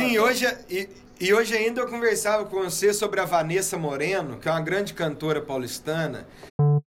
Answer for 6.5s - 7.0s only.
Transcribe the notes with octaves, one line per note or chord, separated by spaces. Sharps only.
D3